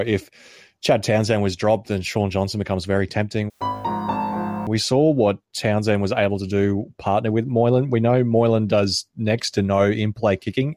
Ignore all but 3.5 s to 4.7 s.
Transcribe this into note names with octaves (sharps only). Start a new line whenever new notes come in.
G#1 B5
G#2 F3 A#5
G#1 A5
G#2 F3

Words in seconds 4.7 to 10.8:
We saw what Townsend was able to do partner with Moylan. We know Moylan does next to no in play kicking.